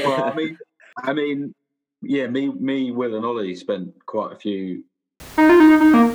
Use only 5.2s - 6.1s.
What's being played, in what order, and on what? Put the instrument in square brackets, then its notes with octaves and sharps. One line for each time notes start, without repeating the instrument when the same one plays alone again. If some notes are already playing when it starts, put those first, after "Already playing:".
[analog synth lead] D#4
F4
D#4
D#4
A#3